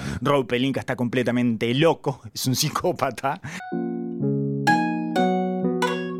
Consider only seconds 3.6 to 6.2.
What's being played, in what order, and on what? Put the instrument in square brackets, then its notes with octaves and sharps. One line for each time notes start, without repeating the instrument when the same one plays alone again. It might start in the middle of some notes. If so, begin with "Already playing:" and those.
Already playing: [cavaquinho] F#5
[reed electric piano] F3 A#3 C#4 F4
C#3 G#3 C#4 G#4
[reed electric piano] F3 A#3 D#4 [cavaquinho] G#5
[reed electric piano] F#3 B3 F#4 C#5 [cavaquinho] F#5
[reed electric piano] F3 B3 F#4
[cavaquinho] B4
C#5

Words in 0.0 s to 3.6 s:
Rob Pelinka está completamente loco, es un psicópata.